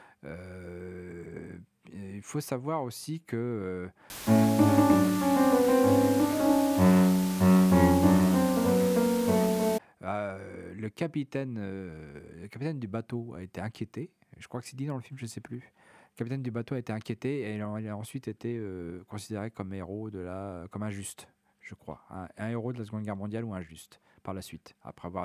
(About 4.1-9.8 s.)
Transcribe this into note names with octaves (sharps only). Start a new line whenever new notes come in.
A2 C#4
G#2 D4
C#4
D4
F#2 D4
C#4
C4
B3
C4
G#2 C#4
D4
D#4
C#4
D4
F#2
F#2
F2 C#4
F#2 D4
C4
A#3
F#2 B3
A#3
F#2 A3
A3